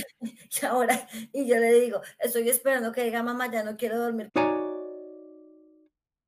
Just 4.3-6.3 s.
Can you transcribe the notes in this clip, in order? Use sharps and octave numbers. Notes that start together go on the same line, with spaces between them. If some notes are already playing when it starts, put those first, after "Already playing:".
D#4 F#4 C#5 D5 G#5 A#5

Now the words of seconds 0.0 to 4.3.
y ahora, y yo le digo, estoy esperando que diga, mamá, ya no quiero dormir